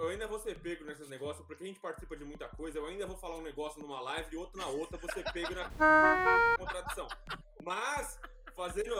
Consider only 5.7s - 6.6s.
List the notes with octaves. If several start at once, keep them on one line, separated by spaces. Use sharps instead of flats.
D#4
F#4
A#4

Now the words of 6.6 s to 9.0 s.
contradição. Mas, fazendo,